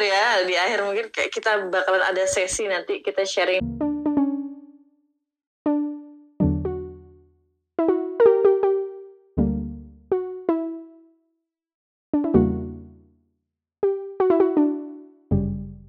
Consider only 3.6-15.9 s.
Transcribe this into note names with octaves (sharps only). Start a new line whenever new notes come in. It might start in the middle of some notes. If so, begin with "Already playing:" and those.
Already playing: D2 C#3 E3 A#3
D4
D4
C#4
D4
E2 D3 F#3 D4
F#4
E4
F#4
A#4
G4
G4
G4
D2 D3 G3 A#3
F#4
E4
D4
E4
E2 C#3 G3 A#3 F#4
G4
F#4
E4
F#4
D4
G1 F#2 C#3 G3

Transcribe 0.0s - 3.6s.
ya di akhir mungkin kayak kita bakalan ada sesi nanti kita sharing